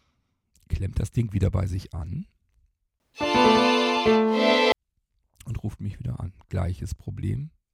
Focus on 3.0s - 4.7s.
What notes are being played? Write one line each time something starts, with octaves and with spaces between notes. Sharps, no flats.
D4 F4 A4 D5 A5
B3
A3
B3
A3
B3 D4 A4 C5 E5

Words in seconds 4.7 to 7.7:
und ruft mich wieder an. Gleiches Problem.